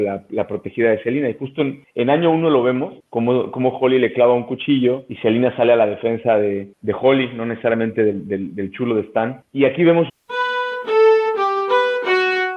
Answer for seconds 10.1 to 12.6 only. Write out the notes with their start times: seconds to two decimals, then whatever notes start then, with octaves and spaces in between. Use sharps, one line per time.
10.32 B4
10.85 A4
11.37 G4
11.70 B4
12.07 F#4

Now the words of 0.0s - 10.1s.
la, protegida de Selina y justo en, año 1 lo vemos como, como Holly le clava un cuchillo y Selina sale a la defensa de, de Holly, no necesariamente del, del, chulo de Stan. Y aquí vemos